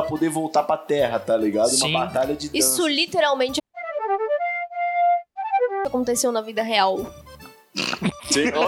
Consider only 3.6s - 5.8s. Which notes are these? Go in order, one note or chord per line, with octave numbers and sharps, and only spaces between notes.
F5
E5
D5
A4
G4
A4
D5
F5
F5
G5
A5
G5
B4
G4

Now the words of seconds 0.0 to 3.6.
poder voltar pra terra, tá ligado? Sim. Uma batalha de dança. Isso literalmente